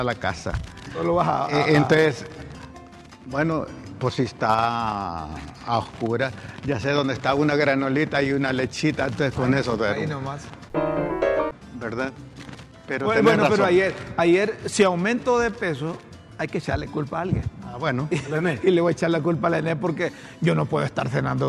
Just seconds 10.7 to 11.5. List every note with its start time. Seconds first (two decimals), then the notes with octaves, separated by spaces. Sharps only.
10.74 D#3 D4 E4 F4 D#5
10.96 D3 F3 C5 D5
11.09 E4 F#4
11.22 G4 A#4 C5 C#5 D#5 E5
11.36 D4 D#4 A#4 D#5 D6